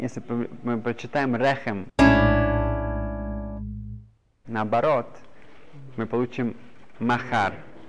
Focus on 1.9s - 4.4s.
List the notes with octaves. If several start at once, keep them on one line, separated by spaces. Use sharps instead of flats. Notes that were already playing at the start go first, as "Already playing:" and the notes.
A#1 A2 G#3 C#4 D4 E4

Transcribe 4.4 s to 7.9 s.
наоборот, мы получим махар.